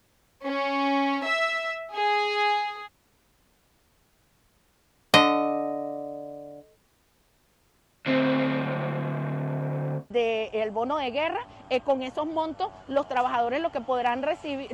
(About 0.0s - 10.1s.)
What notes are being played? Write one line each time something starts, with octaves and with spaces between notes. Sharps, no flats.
C#4
E5
G#4
D3 D#5
D2 C4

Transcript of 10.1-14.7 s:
de el bono de guerra, eh, con esos montos los trabajadores lo que podrán recibir,